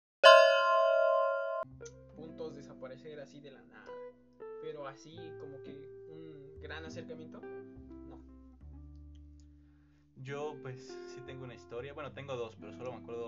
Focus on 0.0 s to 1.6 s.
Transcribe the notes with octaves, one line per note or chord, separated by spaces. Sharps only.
C#5 D#5 E5 C6 F6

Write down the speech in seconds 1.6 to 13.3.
puntos desaparecer así de la nada. Pero así como que un gran acercamiento, no. Yo pues sí tengo una historia, bueno tengo dos, pero solo me acuerdo